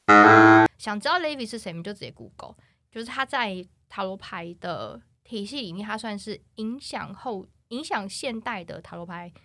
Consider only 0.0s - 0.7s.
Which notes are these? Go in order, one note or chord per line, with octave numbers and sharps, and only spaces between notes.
G#2
A2